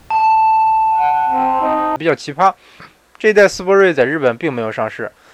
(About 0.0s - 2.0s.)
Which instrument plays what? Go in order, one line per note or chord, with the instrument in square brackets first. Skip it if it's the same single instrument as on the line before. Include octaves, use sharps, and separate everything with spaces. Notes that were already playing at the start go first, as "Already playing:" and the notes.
[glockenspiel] A5
[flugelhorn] F#5
C4
D#4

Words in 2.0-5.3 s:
比较奇葩。这一代斯铂瑞在日本并没有上市。